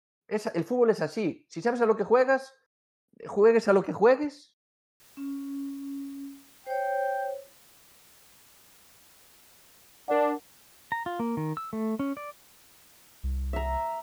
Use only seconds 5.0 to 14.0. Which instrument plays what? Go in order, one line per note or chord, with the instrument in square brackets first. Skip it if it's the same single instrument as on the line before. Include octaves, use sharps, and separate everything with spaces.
[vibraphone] C#4
[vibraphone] C5 C#5 [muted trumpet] G5
[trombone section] D4 [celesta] A#4 D5 F#5
[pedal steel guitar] A#5
F4
A#3
D#3
E6
A3
C#4
D5
[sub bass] C2
[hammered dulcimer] E5 A#5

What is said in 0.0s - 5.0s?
Es- el fútbol es así. Si sabes a lo que juegas, juegues a lo que juegues,